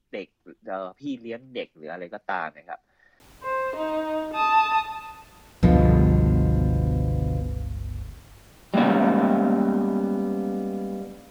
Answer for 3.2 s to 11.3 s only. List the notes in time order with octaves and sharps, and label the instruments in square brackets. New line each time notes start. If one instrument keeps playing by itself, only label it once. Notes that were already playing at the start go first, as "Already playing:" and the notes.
[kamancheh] C5
D#4
A5 D#6
[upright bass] G1 C#2 [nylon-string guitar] B2 D3 F3
[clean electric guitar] G3 G#3 A#3 B3 C#4